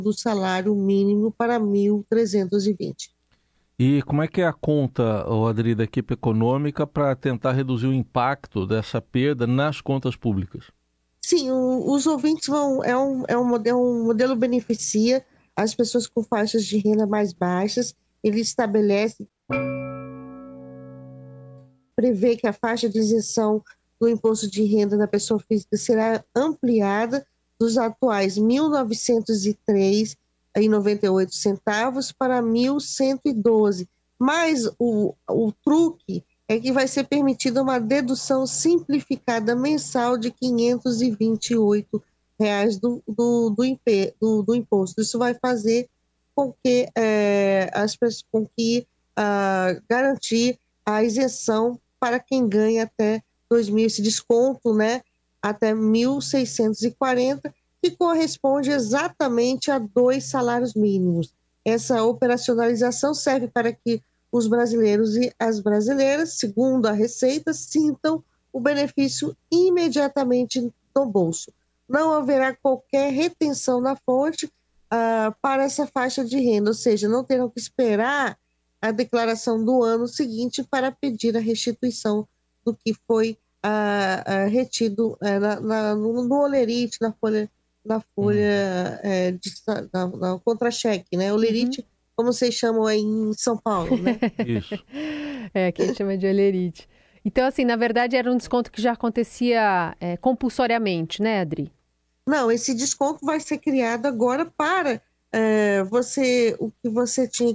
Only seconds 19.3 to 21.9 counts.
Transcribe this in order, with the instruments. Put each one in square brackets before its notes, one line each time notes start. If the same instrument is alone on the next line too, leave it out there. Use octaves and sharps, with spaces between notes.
[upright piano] C2 C#5 E6 D7